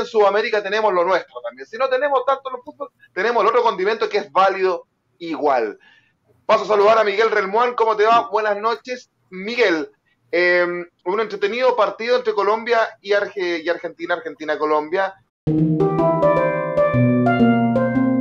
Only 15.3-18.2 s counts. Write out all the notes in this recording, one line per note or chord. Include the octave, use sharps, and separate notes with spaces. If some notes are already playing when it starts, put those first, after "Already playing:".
D#3
E3
G4
E4
D5
C5
D5
B2
F5
A#3
C5
C4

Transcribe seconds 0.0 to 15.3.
en Sudamérica tenemos lo nuestro también. Si no tenemos tanto los fútbol, tenemos el otro condimento que es válido igual. Paso a saludar a Miguel Relmuán, ¿cómo te va? Buenas noches. Miguel, eh, un entretenido partido entre Colombia y, y Argentina, Argentina-Colombia,